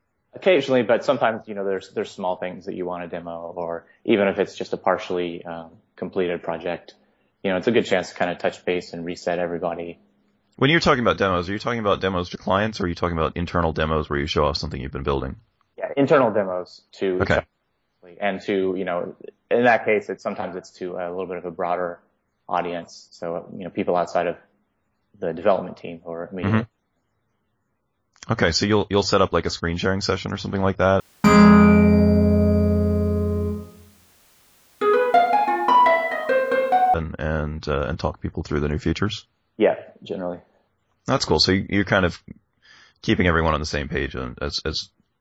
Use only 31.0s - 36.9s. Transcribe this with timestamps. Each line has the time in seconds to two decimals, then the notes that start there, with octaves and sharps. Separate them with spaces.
31.24 F2 G#3 D7
34.81 G#4
34.93 B4
35.14 F5
35.33 G#5
35.48 F4
35.68 B5
35.86 E5
36.11 D#5
36.29 C5
36.51 C5
36.72 F#5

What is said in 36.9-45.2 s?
and and uh, and talk people through the new features. Yeah, generally. That's cool. So you're kind of keeping everyone on the same page as as